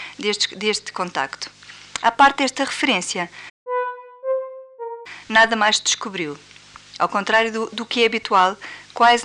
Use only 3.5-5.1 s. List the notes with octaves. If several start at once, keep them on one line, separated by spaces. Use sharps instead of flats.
B4
C5
A#4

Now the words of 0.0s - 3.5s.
deste, deste contacto. À parte desta referência,